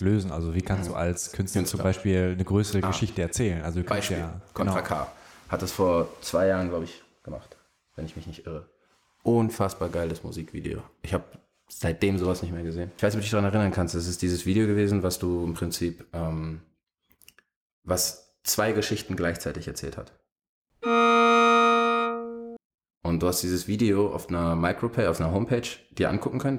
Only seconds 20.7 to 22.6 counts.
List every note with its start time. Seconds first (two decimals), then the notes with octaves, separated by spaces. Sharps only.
20.85 A#3 D#6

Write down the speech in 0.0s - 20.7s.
lösen? Also wie kannst du als Künstler, Künstler. zum Beispiel eine größere ah. Geschichte erzählen? Also du kannst Beispiel, ja, Contra genau. K. Hat es vor zwei Jahren, glaube ich, gemacht, wenn ich mich nicht irre. Unfassbar geiles Musikvideo. Ich habe seitdem sowas nicht mehr gesehen. Ich weiß nicht, ob du dich daran erinnern kannst. Es ist dieses Video gewesen, was du im Prinzip, ähm, was zwei Geschichten gleichzeitig erzählt hat.